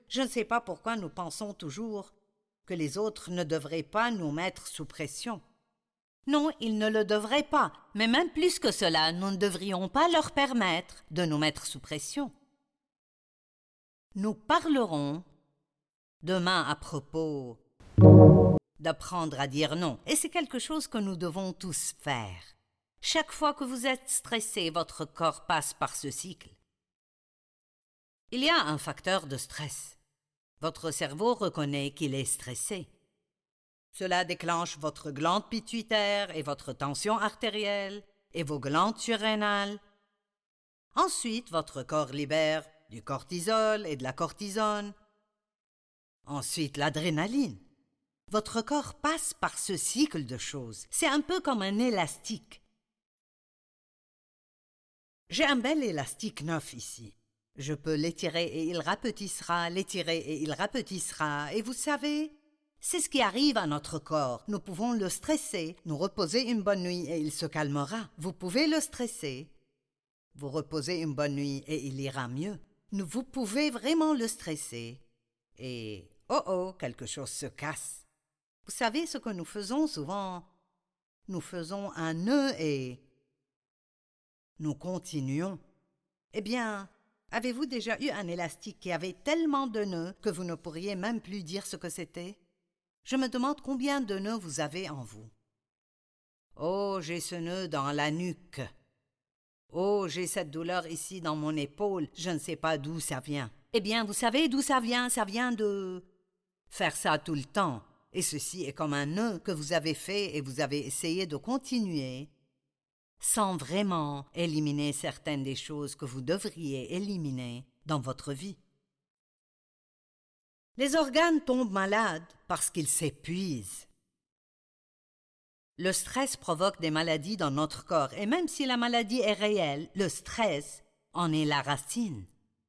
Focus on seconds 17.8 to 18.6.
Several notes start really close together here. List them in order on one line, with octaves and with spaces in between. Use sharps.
G#2 F#3 D#3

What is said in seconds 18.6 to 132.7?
d'apprendre à dire non, et c'est quelque chose que nous devons tous faire. Chaque fois que vous êtes stressé, votre corps passe par ce cycle. Il y a un facteur de stress. Votre cerveau reconnaît qu'il est stressé. Cela déclenche votre glande pituitaire et votre tension artérielle et vos glandes surrénales. Ensuite, votre corps libère du cortisol et de la cortisone. Ensuite, l'adrénaline. Votre corps passe par ce cycle de choses. C'est un peu comme un élastique. J'ai un bel élastique neuf ici. Je peux l'étirer et il rapetissera, l'étirer et il rapetissera, et vous savez, c'est ce qui arrive à notre corps. Nous pouvons le stresser, nous reposer une bonne nuit et il se calmera. Vous pouvez le stresser, vous reposez une bonne nuit et il ira mieux. Vous pouvez vraiment le stresser. Et oh oh, quelque chose se casse. Vous savez ce que nous faisons souvent? Nous faisons un nœud et nous continuons. Eh bien, avez-vous déjà eu un élastique qui avait tellement de nœuds que vous ne pourriez même plus dire ce que c'était? Je me demande combien de nœuds vous avez en vous. Oh, j'ai ce nœud dans la nuque. Oh, j'ai cette douleur ici dans mon épaule, je ne sais pas d'où ça vient. Eh bien, vous savez d'où ça vient? Ça vient de faire ça tout le temps. Et ceci est comme un nœud que vous avez fait et vous avez essayé de continuer sans vraiment éliminer certaines des choses que vous devriez éliminer dans votre vie. Les organes tombent malades parce qu'ils s'épuisent. Le stress provoque des maladies dans notre corps, et même si la maladie est réelle, le stress en est la racine.